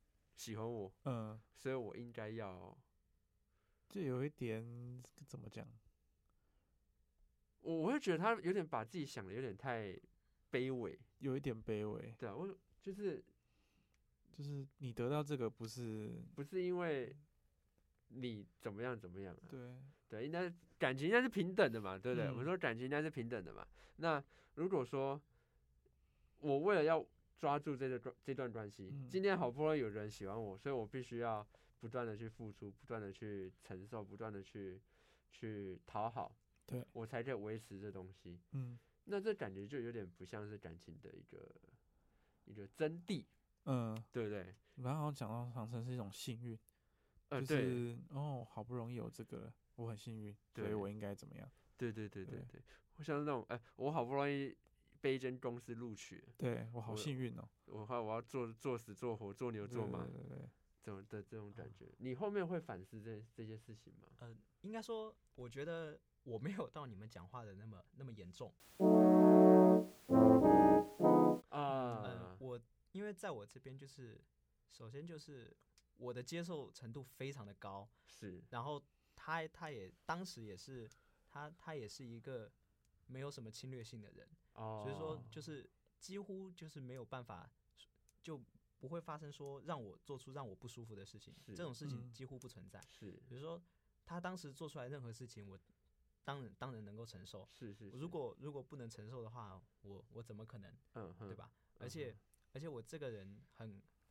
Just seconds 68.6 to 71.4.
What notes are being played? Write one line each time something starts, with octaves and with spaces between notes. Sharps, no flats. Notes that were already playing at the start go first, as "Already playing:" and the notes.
F#3 A3 D#4
F2 A2 C4
C2 F#2 G#3 D4 D#4 G#4
D3 F3 G#3 B3 D#4